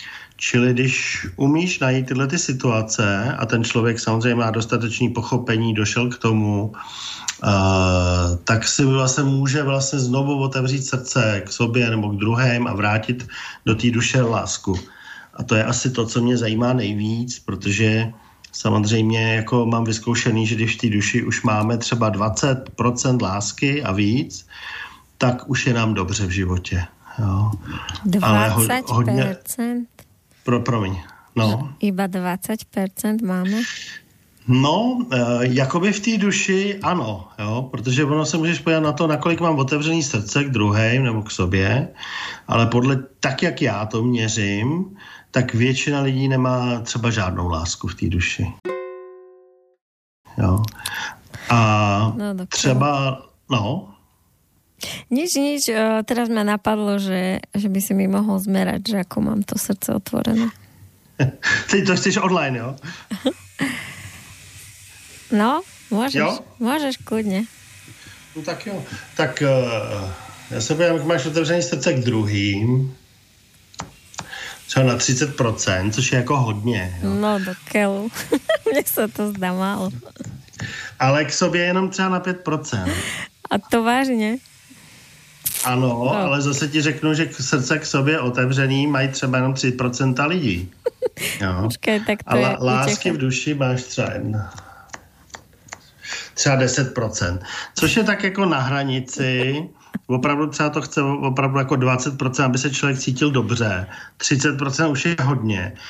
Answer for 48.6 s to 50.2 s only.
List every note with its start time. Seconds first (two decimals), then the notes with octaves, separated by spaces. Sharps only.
48.65 F#4 C5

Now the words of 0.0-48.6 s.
Čili když umíš najít tyhle ty situace a ten člověk samozřejmě má dostatečný pochopení, došel k tomu, uh, tak si vlastně může vlastně znovu otevřít srdce k sobě nebo k druhým a vrátit do té duše lásku. A to je asi to, co mě zajímá nejvíc, protože Samozřejmě jako mám vyzkoušený, že když v té duši už máme třeba 20% lásky a víc, tak už je nám dobře v životě. Jo. 20%? Ale ho, hodně, pro, promiň. No. Iba 20% máme? No, e, jakoby v té duši ano, jo, protože ono se můžeš podívat na to, nakolik mám otevřený srdce k druhým nebo k sobě, ale podle tak, jak já to měřím, tak většina lidí nemá třeba žádnou lásku v té duši.